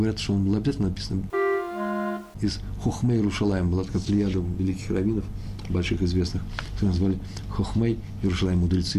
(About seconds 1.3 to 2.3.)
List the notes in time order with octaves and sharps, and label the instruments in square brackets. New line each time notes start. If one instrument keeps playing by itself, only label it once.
[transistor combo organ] F4 [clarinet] G4
[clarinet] G#3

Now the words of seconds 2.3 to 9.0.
из Хохмей Рушалаем. Была такая плеяда великих раввинов– больших известных, которые назвали Хохмей Иерушалай, мудрецы